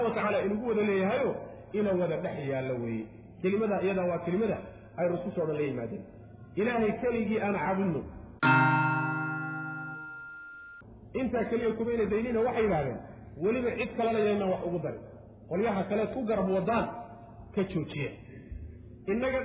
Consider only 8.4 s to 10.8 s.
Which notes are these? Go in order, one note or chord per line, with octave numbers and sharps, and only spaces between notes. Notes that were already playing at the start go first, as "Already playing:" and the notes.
C3 D#3 F6 E7